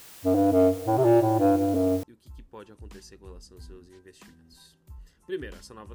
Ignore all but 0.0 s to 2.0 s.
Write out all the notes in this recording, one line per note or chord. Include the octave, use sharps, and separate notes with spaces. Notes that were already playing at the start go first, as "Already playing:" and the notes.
F#2
G2
F#2
A2
C3
A#2
A2
G2
G2
F#2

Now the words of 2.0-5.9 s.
e o que, que pode acontecer com relação aos seus investimentos. Primeiro, essa nova